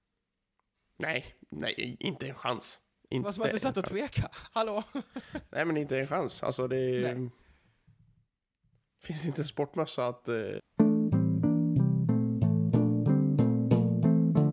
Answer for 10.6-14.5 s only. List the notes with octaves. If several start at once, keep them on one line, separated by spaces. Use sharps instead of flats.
E3 A3 D4
A2 E3 G3 C4
E3 A#3 D4
C3 E3 G3
A#2 A3 C4
A2 E3 A3
A#2 F3 A3 D4
D3 G3 C4
A#2 A3 C4
A#2 F3 A3
E3 A3 C4
D3 F3 A3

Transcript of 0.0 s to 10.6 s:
Nej, nej, inte en chans. Inte Vad som att du satt och chans. tveka. Hallå? Nej, men inte en chans. Alltså det Nej. Finns inte en sportmössa att, eh,